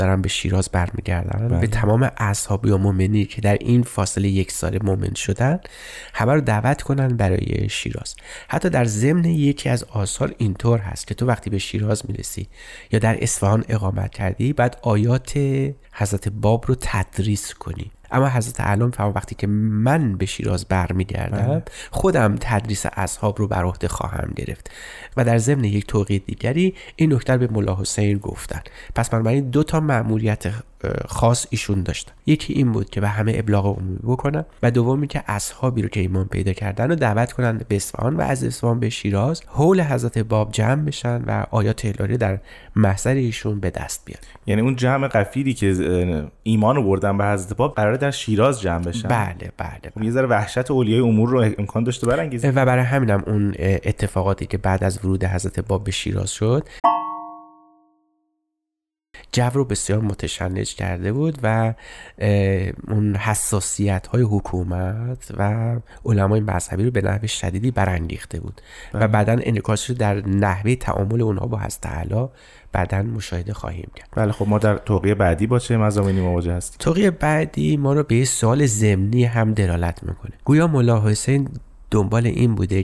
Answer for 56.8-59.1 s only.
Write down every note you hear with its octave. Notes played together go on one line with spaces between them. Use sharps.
D#4 F5 A#5 B5 C#6